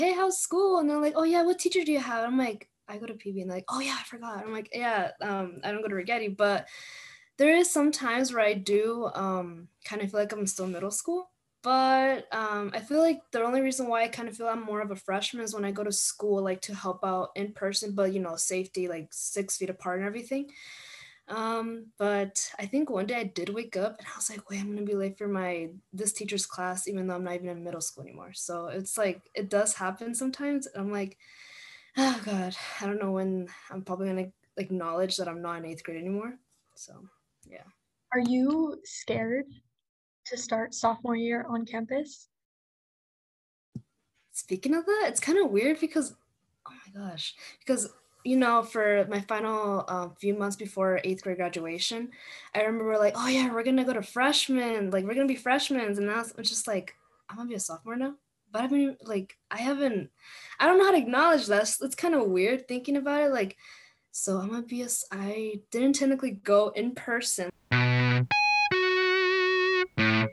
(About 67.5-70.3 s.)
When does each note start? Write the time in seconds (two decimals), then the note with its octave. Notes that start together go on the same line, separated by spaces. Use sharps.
67.72 B2
68.32 G#5
68.72 F#4
69.99 A2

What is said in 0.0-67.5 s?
hey, how's school? And they're like, oh yeah, what teacher do you have? I'm like, I go to PV and like, oh yeah, I forgot. I'm like, yeah, um, I don't go to Righetti, but there is some times where I do um, kind of feel like I'm still middle school. But um, I feel like the only reason why I kind of feel I'm more of a freshman is when I go to school, like to help out in person, but you know, safety, like six feet apart and everything. Um, but I think one day I did wake up and I was like, wait, I'm gonna be late for my this teacher's class, even though I'm not even in middle school anymore. So it's like it does happen sometimes. I'm like, oh god, I don't know when I'm probably gonna acknowledge that I'm not in eighth grade anymore. So yeah. Are you scared to start sophomore year on campus? Speaking of that, it's kind of weird because, oh my gosh, because you know, for my final uh, few months before eighth grade graduation, I remember like, oh yeah, we're gonna go to freshmen, like we're gonna be freshmen, and now it's just like, I'm gonna be a sophomore now. But I mean, like, I haven't, I don't know how to acknowledge that. It's, it's kind of weird thinking about it. Like, so I'm gonna be a, I didn't technically go in person